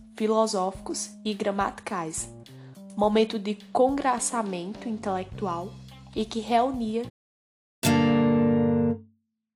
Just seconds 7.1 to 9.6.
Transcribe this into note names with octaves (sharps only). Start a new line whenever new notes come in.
G2 A#2 D3 G3 A#3 D4